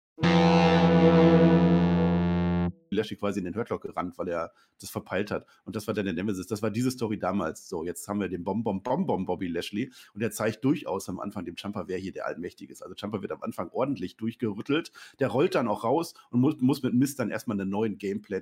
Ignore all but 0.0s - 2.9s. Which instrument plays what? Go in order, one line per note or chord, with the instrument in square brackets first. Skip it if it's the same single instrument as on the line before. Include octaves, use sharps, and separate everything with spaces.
[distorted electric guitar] F2 [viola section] E3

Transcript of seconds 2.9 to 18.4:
Lashley quasi in den Hurtlock gerannt, weil er das verpeilt hat. Und das war dann der Nemesis. Das war diese Story damals. So, jetzt haben wir den Bom Bom Bom Bobby Lashley und der zeigt durchaus am Anfang dem Champa, wer hier der Allmächtige ist. Also, Champa wird am Anfang ordentlich durchgerüttelt. Der rollt dann auch raus und muss, muss mit Mist dann erstmal einen neuen Gameplan